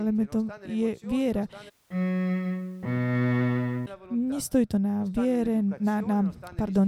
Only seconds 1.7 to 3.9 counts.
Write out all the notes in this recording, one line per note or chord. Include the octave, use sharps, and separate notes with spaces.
F#3
B2